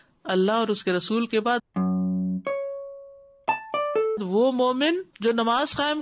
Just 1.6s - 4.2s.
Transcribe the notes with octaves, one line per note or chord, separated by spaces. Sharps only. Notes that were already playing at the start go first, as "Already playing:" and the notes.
F#2
C#5
A5
D5
A4